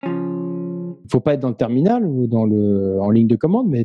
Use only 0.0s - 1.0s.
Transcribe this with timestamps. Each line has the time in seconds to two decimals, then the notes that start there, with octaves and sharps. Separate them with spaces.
0.03 C#3 F3 C#4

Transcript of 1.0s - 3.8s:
Il faut pas être dans le terminal ou dans le en ligne de commande, mais